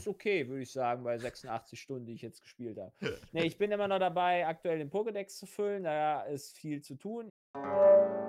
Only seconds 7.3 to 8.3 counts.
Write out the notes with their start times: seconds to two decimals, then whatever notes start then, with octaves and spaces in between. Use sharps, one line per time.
7.55 C#3
7.64 G2
7.73 G3
7.82 A2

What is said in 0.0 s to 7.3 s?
Ist okay, würde ich sagen, bei 86 Stunden, die ich jetzt gespielt habe. nee, ich bin immer noch dabei, aktuell den Pokédex zu füllen. Da ist viel zu tun.